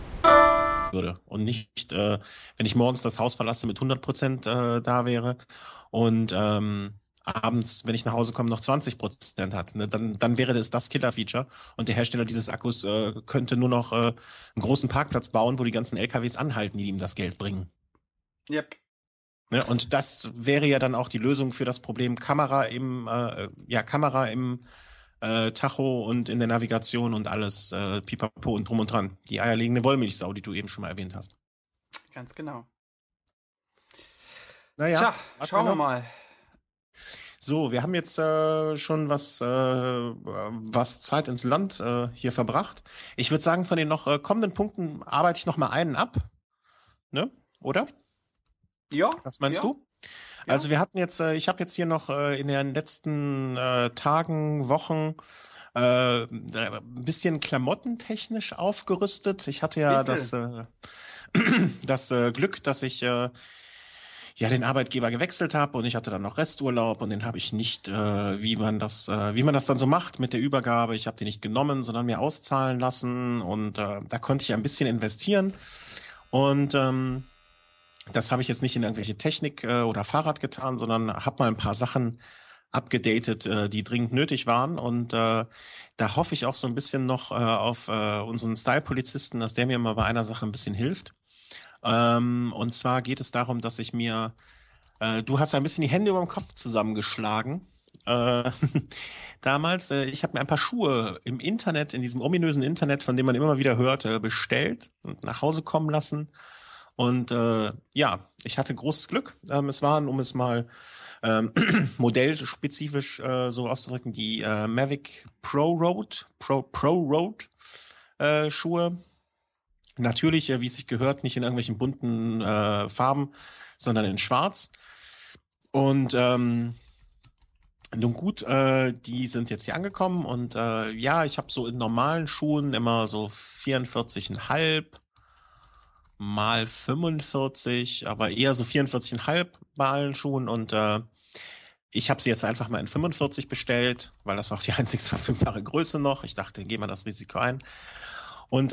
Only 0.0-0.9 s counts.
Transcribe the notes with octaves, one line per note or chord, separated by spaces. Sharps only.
D4 E4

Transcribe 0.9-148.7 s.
würde und nicht, äh, wenn ich morgens das Haus verlasse, mit 100 Prozent äh, da wäre und ähm, abends, wenn ich nach Hause komme, noch 20 Prozent hat, ne, dann, dann wäre das das Killer-Feature und der Hersteller dieses Akkus äh, könnte nur noch äh, einen großen Parkplatz bauen, wo die ganzen LKWs anhalten, die ihm das Geld bringen. Yep. Ja, ne, und das wäre ja dann auch die Lösung für das Problem Kamera im, äh, ja, Kamera im äh, Tacho und in der Navigation und alles, äh, pipapo und drum und dran. Die eierlegende Wollmilchsau, die du eben schon mal erwähnt hast. Ganz genau. Naja, Tja, schauen wir, mal. So, wir haben jetzt äh, schon was, äh, was Zeit ins Land äh, hier verbracht. Ich würde sagen, von den noch äh, kommenden Punkten arbeite ich noch mal einen ab. Ne? Oder? Ja. Was meinst ja. du? Also wir hatten jetzt, äh, ich habe jetzt hier noch äh, in den letzten äh, Tagen, Wochen äh, ein bisschen klamottentechnisch aufgerüstet. Ich hatte ja das, äh, das äh, Glück, dass ich äh, ja den Arbeitgeber gewechselt habe und ich hatte dann noch Resturlaub und den habe ich nicht, äh, wie man das, äh, wie man das dann so macht mit der Übergabe. Ich habe den nicht genommen, sondern mir auszahlen lassen und äh, da konnte ich ein bisschen investieren und ähm, das habe ich jetzt nicht in irgendwelche Technik äh, oder Fahrrad getan, sondern habe mal ein paar Sachen abgedatet, äh, die dringend nötig waren. Und äh, da hoffe ich auch so ein bisschen noch äh, auf äh, unseren Style-Polizisten, dass der mir mal bei einer Sache ein bisschen hilft. Ähm, und zwar geht es darum, dass ich mir, äh, du hast ein bisschen die Hände über dem Kopf zusammengeschlagen. Äh, damals, äh, ich habe mir ein paar Schuhe im Internet, in diesem ominösen Internet, von dem man immer wieder hört, bestellt und nach Hause kommen lassen. Und äh, ja, ich hatte großes Glück. Ähm, es waren, um es mal ähm, modellspezifisch äh, so auszudrücken, die äh, Mavic Pro Road, Pro, Pro Road äh, Schuhe. Natürlich, äh, wie es sich gehört, nicht in irgendwelchen bunten äh, Farben, sondern in Schwarz. Und ähm, nun gut, äh, die sind jetzt hier angekommen und äh, ja, ich habe so in normalen Schuhen immer so 44,5 mal 45, aber eher so 44,5 bei allen Schuhen und äh, ich habe sie jetzt einfach mal in 45 bestellt, weil das war auch die einzigst verfügbare Größe noch. Ich dachte, gehen wir das Risiko ein. Und